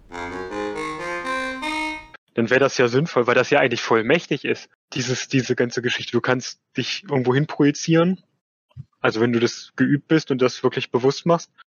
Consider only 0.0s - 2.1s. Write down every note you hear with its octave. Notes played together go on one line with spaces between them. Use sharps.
F2
F#2
G#2
D#3
F3
C4
D#4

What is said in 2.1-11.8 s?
dann wäre das ja sinnvoll, weil das ja eigentlich voll mächtig ist, dieses, diese ganze Geschichte. Du kannst dich irgendwo hin projizieren. Also wenn du das geübt bist und das wirklich bewusst machst.